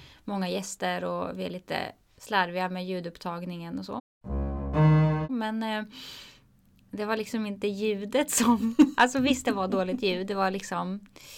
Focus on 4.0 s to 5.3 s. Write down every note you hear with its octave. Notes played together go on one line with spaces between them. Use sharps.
C#2
D#3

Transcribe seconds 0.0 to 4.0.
många gäster och vi är lite slarviga med ljudupptagningen och så.